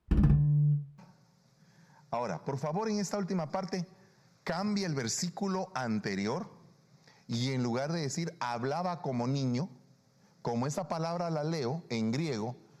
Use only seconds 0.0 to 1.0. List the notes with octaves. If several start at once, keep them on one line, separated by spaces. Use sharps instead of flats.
E3
G3
D#3
D3